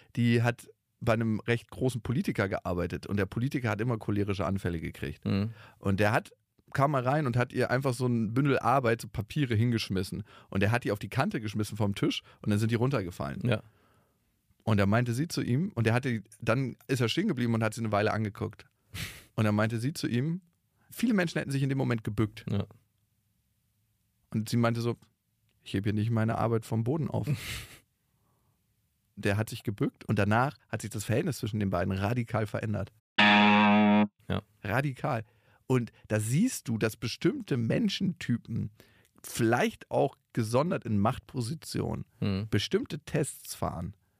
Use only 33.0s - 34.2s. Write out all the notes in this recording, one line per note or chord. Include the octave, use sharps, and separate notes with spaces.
G#2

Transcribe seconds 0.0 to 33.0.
die hat bei einem recht großen Politiker gearbeitet und der Politiker hat immer cholerische Anfälle gekriegt. Mhm. Und der hat kam mal rein und hat ihr einfach so ein Bündel Arbeit, so Papiere hingeschmissen. Und er hat die auf die Kante geschmissen vom Tisch und dann sind die runtergefallen. Ja. Und da meinte sie zu ihm, und er hatte, dann ist er stehen geblieben und hat sie eine Weile angeguckt. Und dann meinte sie zu ihm, viele Menschen hätten sich in dem Moment gebückt. ja. Und sie meinte so, ich hebe hier nicht meine Arbeit vom Boden auf. Der hat sich gebückt und danach hat sich das Verhältnis zwischen den beiden radikal verändert.